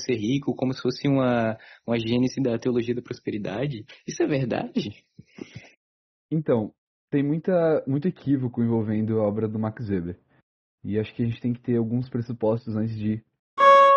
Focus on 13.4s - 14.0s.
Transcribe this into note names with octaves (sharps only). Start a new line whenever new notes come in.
C#5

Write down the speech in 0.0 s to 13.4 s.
ser rico, como se fosse uma, uma gênese da teologia da prosperidade. Isso é verdade? Então, tem muita, muito equívoco envolvendo a obra do Max Weber. E acho que a gente tem que ter alguns pressupostos antes de